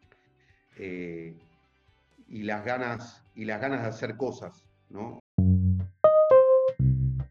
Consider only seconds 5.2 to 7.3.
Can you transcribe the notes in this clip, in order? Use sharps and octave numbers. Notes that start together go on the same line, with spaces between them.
F#2
D#5
C5
C2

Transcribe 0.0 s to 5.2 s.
eh, y, las ganas, y las ganas de hacer cosas, ¿no?